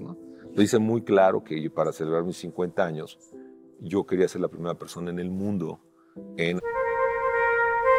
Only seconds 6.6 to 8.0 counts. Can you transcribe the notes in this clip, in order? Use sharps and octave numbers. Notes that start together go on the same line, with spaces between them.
A#4
C5
A#4
C5
A#4
C5
A#4
C5